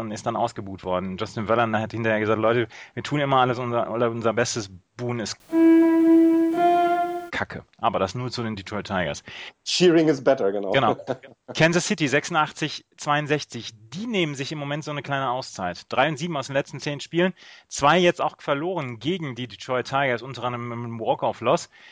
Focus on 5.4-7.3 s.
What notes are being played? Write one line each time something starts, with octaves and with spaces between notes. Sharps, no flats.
E4
E4
F4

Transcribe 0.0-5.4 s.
und ist dann ausgebuht worden. Justin Verlander hat hinterher gesagt, Leute, wir tun immer alles, unser, unser bestes, Boon ist